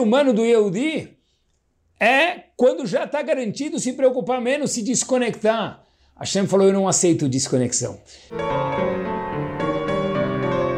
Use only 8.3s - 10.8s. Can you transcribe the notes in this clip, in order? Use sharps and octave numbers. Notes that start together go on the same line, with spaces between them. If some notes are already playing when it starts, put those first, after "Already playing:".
Already playing: E3 A3 A4 A#4
C#5
C#3 C5
C#5
F#3 C5
A3
D3
D#3 C#5
G3 C#5
C3 D5
F3 C#5
C5
C#5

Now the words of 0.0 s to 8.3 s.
humano, do Yehudi, é quando já está garantido se preocupar menos, se desconectar. Hashem falou, eu não aceito desconexão.